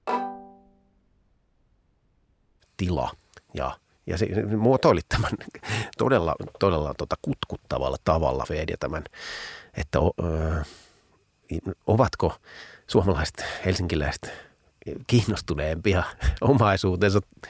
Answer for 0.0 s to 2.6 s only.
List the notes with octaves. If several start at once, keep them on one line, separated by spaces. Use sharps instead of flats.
G3 B3 G4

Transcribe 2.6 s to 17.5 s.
tila ja ja se, se muotoili tämän todella, todella tota kutkuttavalla tavalla Fedia tämän, että ö, ovatko suomalaiset, helsinkiläiset kiinnostuneempia omaisuutensa